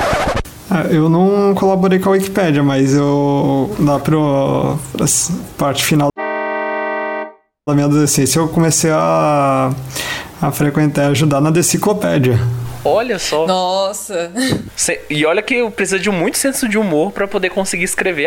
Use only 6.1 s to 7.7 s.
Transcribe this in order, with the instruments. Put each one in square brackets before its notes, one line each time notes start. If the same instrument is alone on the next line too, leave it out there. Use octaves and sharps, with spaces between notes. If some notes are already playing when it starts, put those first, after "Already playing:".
[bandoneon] A3 D#4 G4